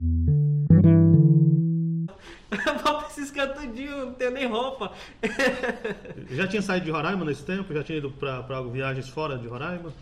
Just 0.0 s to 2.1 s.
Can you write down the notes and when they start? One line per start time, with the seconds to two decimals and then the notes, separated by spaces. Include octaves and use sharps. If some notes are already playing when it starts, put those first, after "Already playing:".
Already playing: E2
0.28 D3
0.70 G2 E3
0.77 F#3
0.84 E3
1.13 D3